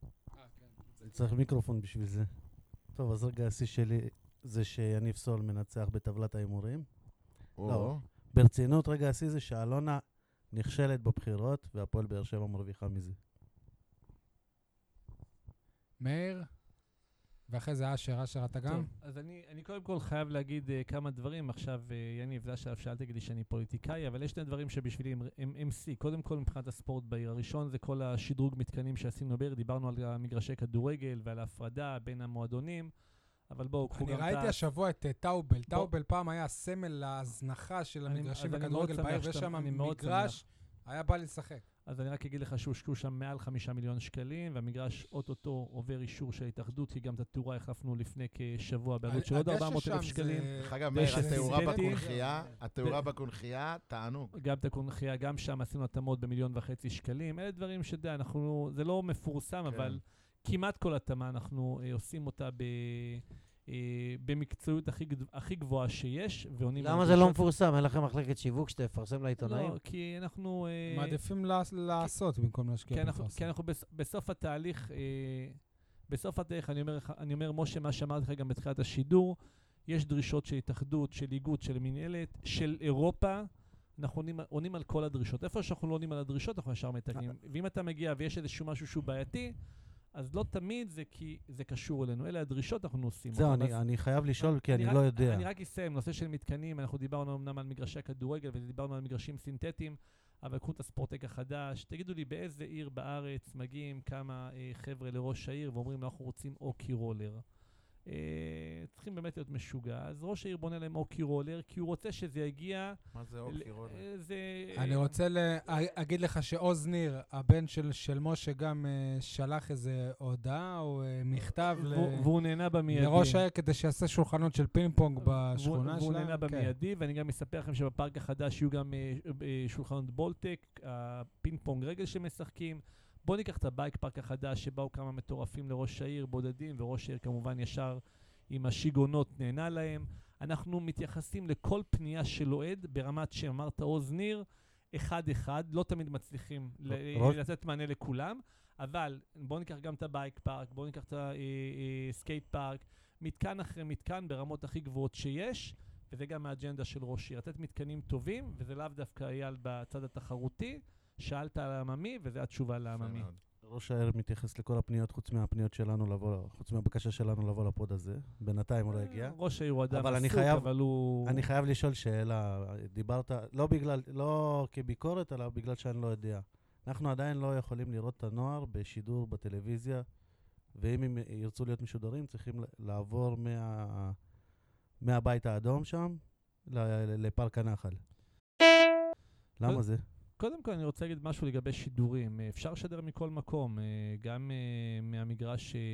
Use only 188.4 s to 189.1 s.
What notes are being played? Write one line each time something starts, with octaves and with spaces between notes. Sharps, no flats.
E4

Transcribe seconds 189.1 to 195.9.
למה כל- זה? קודם כל, אני רוצה להגיד משהו לגבי שידורים. אה, אפשר לשדר מכל מקום, אה, גם אה, מהמגרש